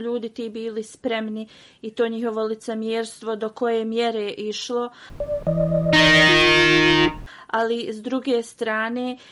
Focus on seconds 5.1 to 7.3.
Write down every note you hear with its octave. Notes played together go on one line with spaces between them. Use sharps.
D5
E3 D5 D#5
D#3 D#4
F4